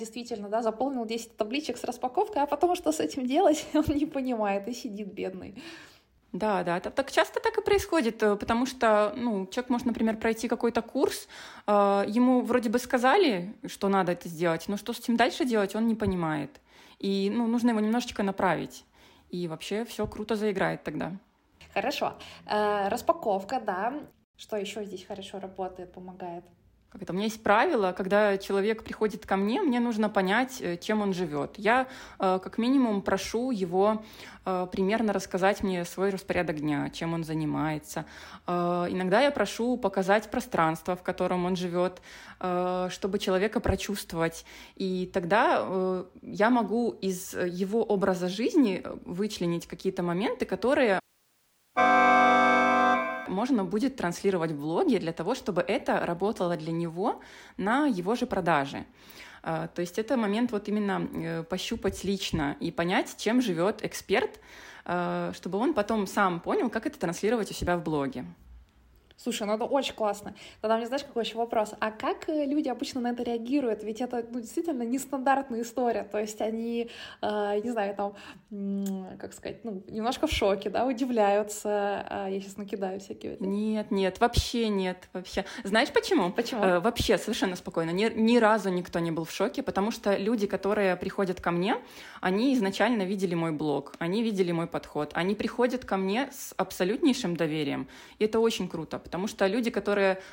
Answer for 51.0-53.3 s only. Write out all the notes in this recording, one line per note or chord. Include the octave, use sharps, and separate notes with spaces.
G2 B3 C5 E5 F#5 D6